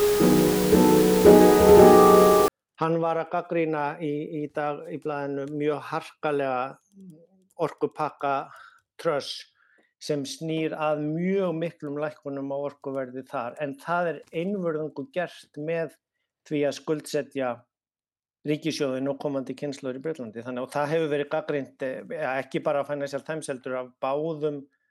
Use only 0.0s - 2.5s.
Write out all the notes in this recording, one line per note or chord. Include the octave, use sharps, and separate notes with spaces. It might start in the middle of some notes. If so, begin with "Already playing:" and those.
Already playing: G#4
D#3 F#3 B3
D#3 F#3 B3 A4
F#3 B3 D#4 F#4 G#4
A4
G#4
F#3 B3 D#4 F#4 G4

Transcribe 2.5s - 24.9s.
hann var að gaggrína í, í dag í blæðinu mjög harkalega orkupakka tröss sem snýr að mjög miklum lækkunum á orkuverði þar. En það er einvörðungu gert með því að skuldsetja ríkisjóðin og komandi kynnslóður í Breitlandi þannig að það hefur verið gaggrind ekki bara að Financial Times heldur af báðum